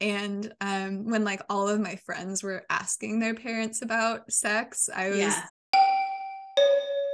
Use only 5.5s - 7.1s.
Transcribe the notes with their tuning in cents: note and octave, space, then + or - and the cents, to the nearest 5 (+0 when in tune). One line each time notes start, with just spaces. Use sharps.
G5 -15
C#5 +20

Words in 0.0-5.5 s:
And um, when like all of my friends were asking their parents about sex, I was yeah.